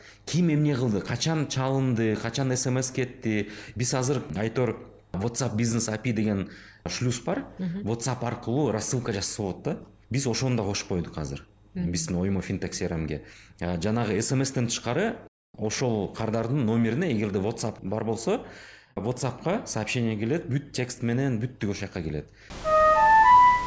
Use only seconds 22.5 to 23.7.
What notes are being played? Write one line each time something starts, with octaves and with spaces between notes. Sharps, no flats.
D#5
A5
B5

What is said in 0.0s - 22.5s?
ким эмне кылды качан чалынды? Качан смс кетти биз азыр айтор whatsapp бизнес апи деген шлюз бар. Whatsapp аркылуу рассылка жасаса болот да. Биз ошону да кошуп койдук азыр биздин оймо финтек crmге жанагы смстен тышкары ошол кардардын номерине эгерде whatsapp бар болсо whatsappка сообщение келет бүт текст менен бүт тиги ошол жака келет.